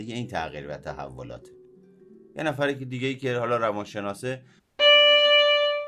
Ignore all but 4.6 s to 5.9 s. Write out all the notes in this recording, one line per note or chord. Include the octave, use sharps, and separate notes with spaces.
D5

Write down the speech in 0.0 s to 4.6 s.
این تغییر و تحولات یه نفر که دیگه ای که حالا روانشناسه